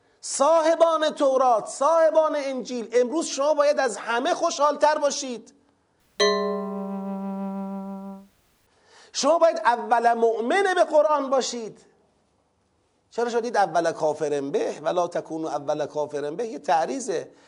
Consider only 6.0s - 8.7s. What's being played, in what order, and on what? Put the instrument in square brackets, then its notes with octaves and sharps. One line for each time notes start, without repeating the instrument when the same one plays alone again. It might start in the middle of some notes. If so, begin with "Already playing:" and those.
[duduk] G3 [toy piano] G#4 [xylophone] D5 E5 C6